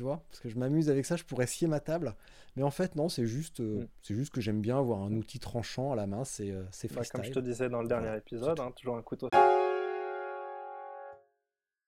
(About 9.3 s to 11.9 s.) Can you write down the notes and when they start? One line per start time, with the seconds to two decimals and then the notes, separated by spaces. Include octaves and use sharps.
9.32 F#4 G#4 C#5 F5 G5 G#5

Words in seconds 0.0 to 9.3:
vois, parce que je m'amuse avec ça, je pourrais scier ma table. Mais en fait, non, c'est juste, euh, mm. c'est juste que j'aime bien avoir un outil tranchant à la main, c'est euh, c'est bah, Comme je te disais dans le dernier épisode, hein, toujours un couteau